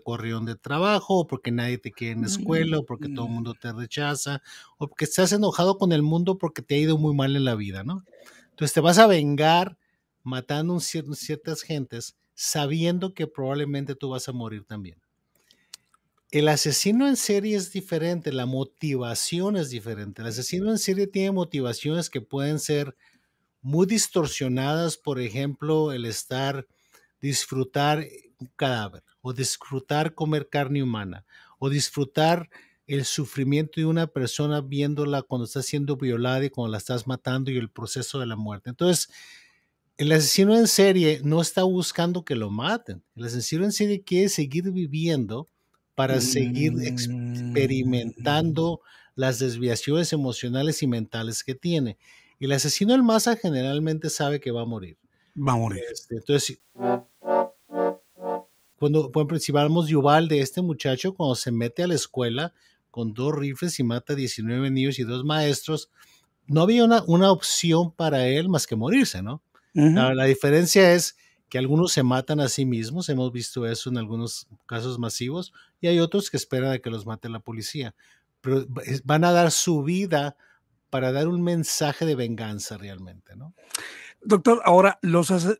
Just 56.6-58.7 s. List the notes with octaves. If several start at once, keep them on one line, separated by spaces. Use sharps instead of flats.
B2 G3 B3
F#3 A#3 D4
F#3 A#3 D4
F#3 A#3 D4